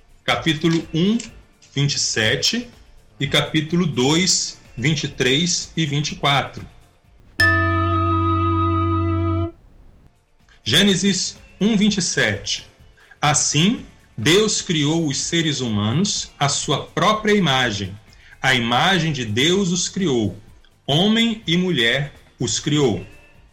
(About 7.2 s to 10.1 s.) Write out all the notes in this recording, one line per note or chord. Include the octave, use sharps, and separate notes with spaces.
F#2 E4 D#6 A6